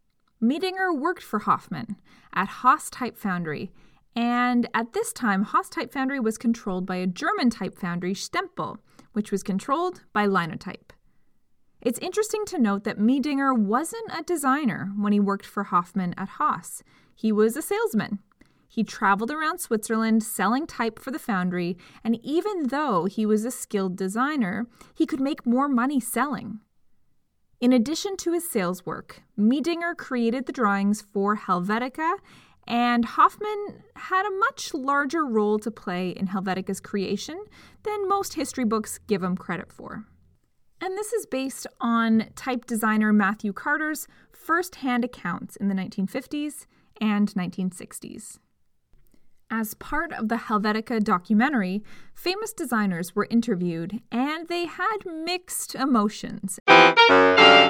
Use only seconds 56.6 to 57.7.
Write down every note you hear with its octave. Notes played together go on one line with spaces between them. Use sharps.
E3 F3 B3 C4 G4 B4
A#4
F#2
F#2 D3 G3 A4 F5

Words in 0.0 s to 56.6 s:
Miedinger worked for Hoffmann at Haas Type Foundry, and at this time, Haas Type Foundry was controlled by a German type foundry, Stempel, which was controlled by Linotype. It's interesting to note that Miedinger wasn't a designer when he worked for Hoffmann at Haas. He was a salesman. He traveled around Switzerland selling type for the foundry, and even though he was a skilled designer, he could make more money selling. In addition to his sales work, Miedinger created the drawings for Helvetica, and Hoffmann had a much larger role to play in Helvetica's creation than most history books give him credit for. And this is based on type designer Matthew Carter's first hand accounts in the 1950s and 1960s. As part of the Helvetica documentary, famous designers were interviewed and they had mixed emotions